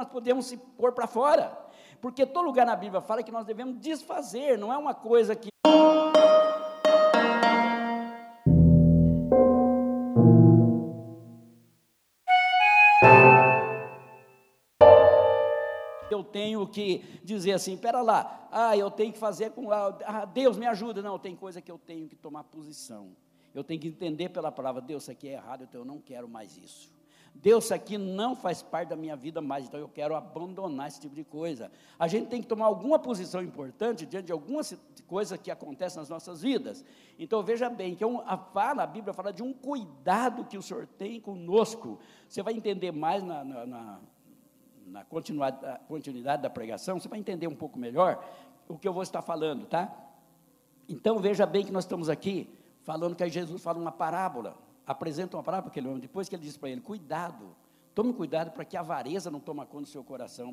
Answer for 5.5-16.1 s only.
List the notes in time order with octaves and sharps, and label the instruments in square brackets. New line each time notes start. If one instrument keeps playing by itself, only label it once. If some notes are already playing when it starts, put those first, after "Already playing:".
[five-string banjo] D#4
D#5
D#5
A#3
A#3
[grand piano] E1
B3 C5
A#2 E3
[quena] F#5
G#5
[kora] C3 A3 B3 [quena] A5
[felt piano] A#4 C5 D5 D#5 G#5 A5